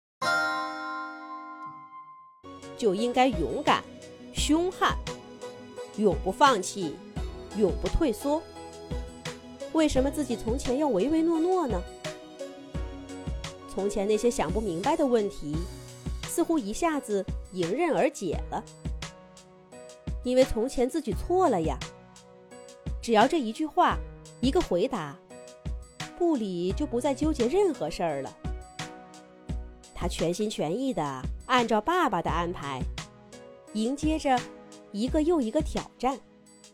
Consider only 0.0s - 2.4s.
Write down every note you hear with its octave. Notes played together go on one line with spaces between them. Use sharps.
C4 D#4 F5 C6